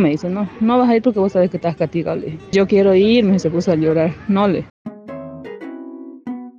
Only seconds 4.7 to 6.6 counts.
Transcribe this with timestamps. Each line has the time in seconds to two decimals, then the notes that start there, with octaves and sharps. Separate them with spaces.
4.86 G#3
5.08 E2 D#3 C4 C#5 E5 C6
5.45 G3 G#4 A#4 B4
5.61 C4 C#4 D#4 E4 F#4 B4
6.27 B3 F#4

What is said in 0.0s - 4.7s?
Me dice, no, no vas a ir porque vos sabes que estás castigado. Le dije, yo quiero ir. Me se puso a llorar. No le.